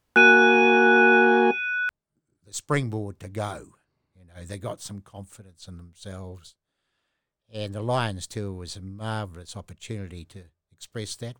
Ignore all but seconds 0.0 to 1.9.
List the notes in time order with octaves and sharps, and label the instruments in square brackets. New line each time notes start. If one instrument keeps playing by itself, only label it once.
[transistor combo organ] A#3 F#4 G#5 [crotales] F#6 D#7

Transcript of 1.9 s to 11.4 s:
the springboard to go. You know, they got some confidence in themselves. And the Lions tour was a marvellous opportunity to express that.